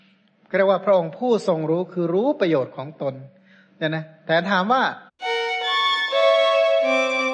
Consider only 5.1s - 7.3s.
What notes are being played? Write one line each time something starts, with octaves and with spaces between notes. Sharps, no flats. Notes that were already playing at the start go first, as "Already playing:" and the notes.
A#4 F#5
C#6 A6
C#5 E5
C4 D6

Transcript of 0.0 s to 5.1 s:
เรียกว่าพระองค์ผู้ทรงรู้คือรู้ประโยชน์ของตนเนี่ยนะแต่ถามว่า